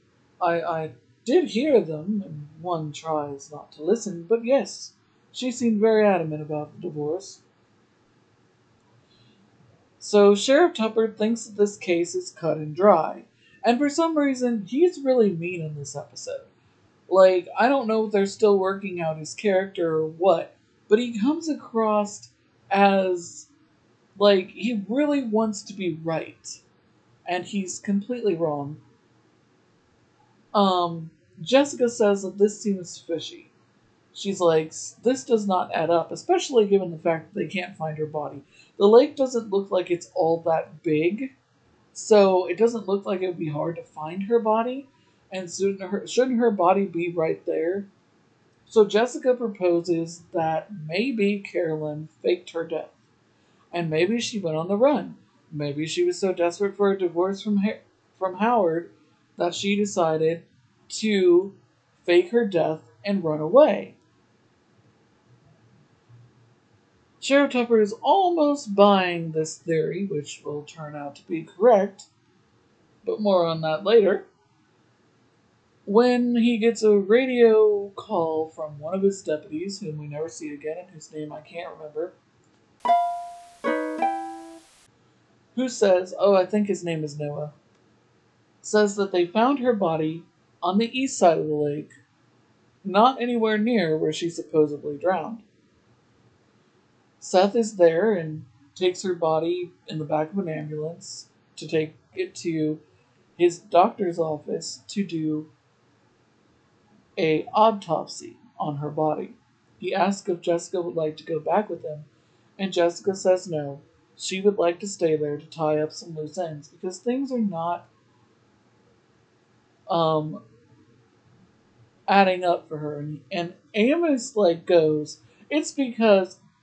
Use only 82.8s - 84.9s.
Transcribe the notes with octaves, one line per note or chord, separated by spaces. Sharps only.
F5 B5
D#4 B4 C#5
E4 G5